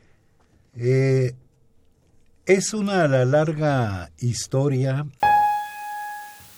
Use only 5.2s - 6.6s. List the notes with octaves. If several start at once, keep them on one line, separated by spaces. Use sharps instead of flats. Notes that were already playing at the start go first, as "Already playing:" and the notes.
G#5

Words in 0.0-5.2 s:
Eh, es una la- larga historia,